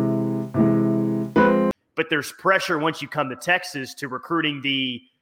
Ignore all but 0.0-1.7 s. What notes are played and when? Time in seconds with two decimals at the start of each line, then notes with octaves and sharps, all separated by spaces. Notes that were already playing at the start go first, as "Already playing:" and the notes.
Already playing: C3 E3 G#3
0.54 C3 E3 G#3
1.36 F3 G#3 C4 B4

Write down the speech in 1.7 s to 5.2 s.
but there's pressure once you come to Texas to recruiting the